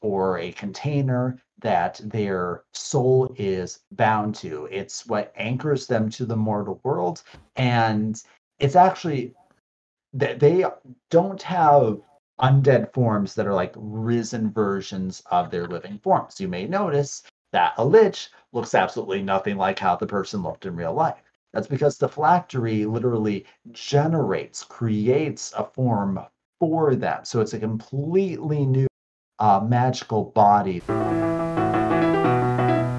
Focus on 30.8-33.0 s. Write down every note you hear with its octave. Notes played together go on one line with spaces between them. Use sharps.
A2 G4
F#4
E3
E4
E3
E3
A2 F#4
A2 F#4
E3 F#4
E4
E3
G4
B2 F#4
B2
B2 F#4
E4
B2